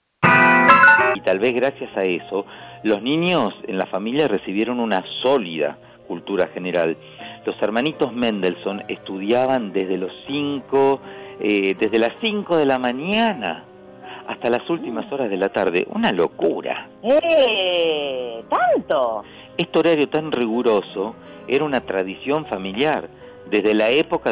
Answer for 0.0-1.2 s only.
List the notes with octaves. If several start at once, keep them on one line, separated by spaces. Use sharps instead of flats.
F3 A3 B3 G4 B4
C#5 C6 E6
A5 F#6
F#4 G4 D#5